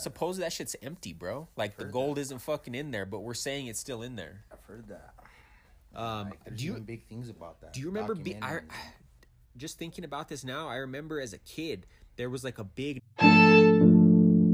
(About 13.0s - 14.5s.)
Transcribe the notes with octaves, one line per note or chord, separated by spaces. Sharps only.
G#2 F3 A3 D4 A4 A5
G#2 F3 A3 D4